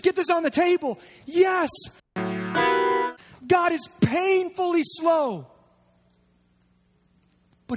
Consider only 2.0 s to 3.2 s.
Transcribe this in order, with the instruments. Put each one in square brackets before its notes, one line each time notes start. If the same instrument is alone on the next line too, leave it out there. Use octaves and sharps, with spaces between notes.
[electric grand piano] A2 F#3
[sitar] B3 E4 [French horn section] F#4 G4 A#4 [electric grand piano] F5 F#6 [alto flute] B5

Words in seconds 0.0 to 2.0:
get this on the table. Yes,